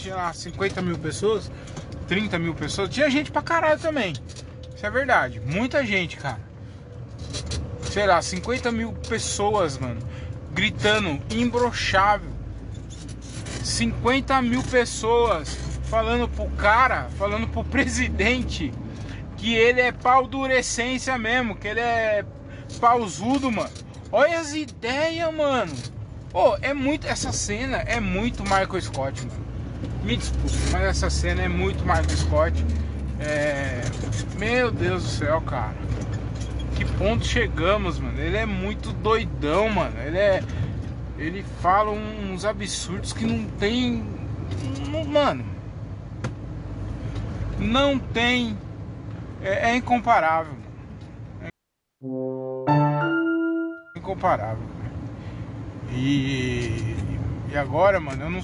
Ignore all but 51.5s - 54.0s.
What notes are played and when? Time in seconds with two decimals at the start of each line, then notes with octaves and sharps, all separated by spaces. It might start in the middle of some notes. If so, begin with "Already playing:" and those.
52.03 C3
52.67 D3 A5
53.01 E4 F6